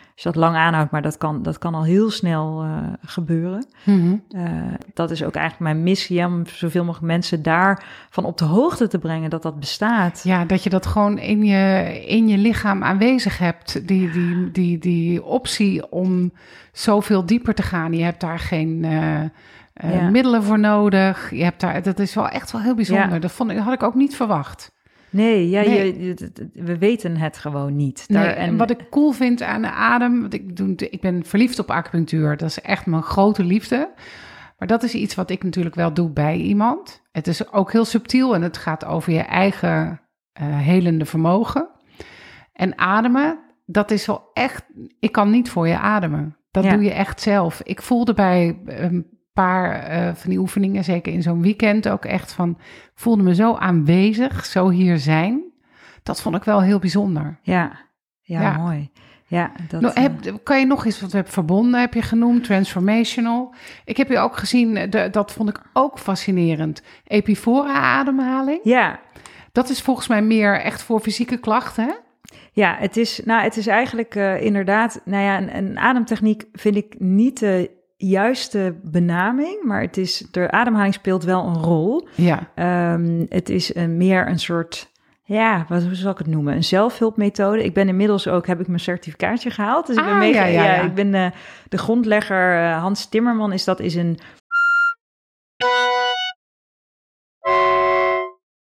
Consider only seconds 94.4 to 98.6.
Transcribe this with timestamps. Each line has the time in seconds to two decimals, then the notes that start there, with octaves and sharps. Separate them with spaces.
94.52 F6
95.61 B4 F#5
97.45 F#4 C#5 E5 C6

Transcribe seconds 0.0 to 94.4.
als je dat lang aanhoudt, maar dat kan, dat kan al heel snel eh, gebeuren. Mhm. Eh, dat is ook eigenlijk mijn missie, om zoveel mogelijk mensen daarvan op de hoogte te brengen dat dat bestaat. Ja, dat je dat gewoon in je, in je lichaam aanwezig hebt. Die, die, die, die optie om zoveel dieper te gaan. Je hebt daar geen eh, Ja. middelen voor nodig. Je hebt daar, dat is wel echt wel heel bijzonder. Ja. Dat, vond, ik- dat had ik ook niet verwacht. Nee, ja, Nee. Je, je- we weten het gewoon niet. Nee, Daar- en wat ik cool vind aan de adem, want ik, doe, ik ben verliefd op acupunctuur. Dat is echt mijn grote liefde. Maar dat is iets wat ik natuurlijk wel doe bij iemand. Het is ook heel subtiel en het gaat over je eigen eh, helende vermogen. En ademen, dat is wel echt. Ik kan niet voor je ademen. Dat Ja. doe je echt zelf. Ik voelde bij een paar eh, van die oefeningen, zeker in zo'n weekend, ook echt van. Voelde me zo aanwezig, zo hier zijn. Dat vond ik wel heel bijzonder. Ja, ja, Ja. mooi. Ja, dat, Nou, eh, heb, kan je nog eens, wat we hebben verbonden, heb je genoemd, transformational. Ik heb je ook gezien, eh, de, dat vond ik ook fascinerend. Epifora ademhaling. ja, Dat is volgens mij meer echt voor fysieke klachten, hè? ja, het is, nou, het is eigenlijk eh, inderdaad, nou ja, een, een ademtechniek vind ik niet de juiste benaming, maar het is, de ademhaling speelt wel een rol. Ja. Ehm, het is een, meer een soort, ja, wat hoe zal ik het noemen? Een zelfhulpmethode. Ik ben inmiddels ook, heb ik mijn certificaatje gehaald. Dus ik ben Ah, mega, ja, ja, ja. ik ben eh, de grondlegger eh, Hans Timmerman is dat is een